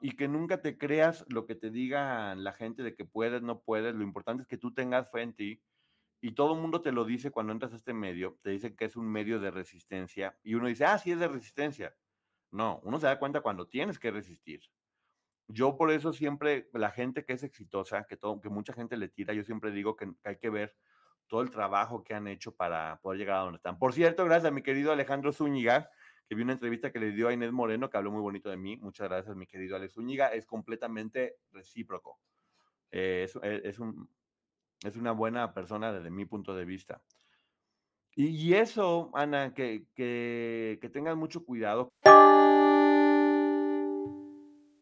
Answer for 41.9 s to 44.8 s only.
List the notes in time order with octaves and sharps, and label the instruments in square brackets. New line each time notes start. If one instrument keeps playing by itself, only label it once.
[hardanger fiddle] D4 [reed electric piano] G4 G#5 [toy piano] D#5 D6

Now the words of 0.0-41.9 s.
y que nunca te creas lo que te diga la gente de que puedes, no puedes. Lo importante es que tú tengas fe en ti. Y todo el mundo te lo dice cuando entras a este medio. Te dicen que es un medio de resistencia. Y uno dice, ah, sí es de resistencia. No, uno se da cuenta cuando tienes que resistir. Yo por eso siempre, la gente que es exitosa, que, todo, que mucha gente le tira, yo siempre digo que, que hay que ver todo el trabajo que han hecho para poder llegar a donde están. Por cierto, gracias a mi querido Alejandro Zúñiga, que vi una entrevista que le dio a Inés Moreno, que habló muy bonito de mí. Muchas gracias, mi querido Alex Zúñiga. Es completamente recíproco. Eh, es, eh, es, un, es, una buena persona desde mi punto de vista. Y, eso, Ana, que, que, que, tengas mucho cuidado,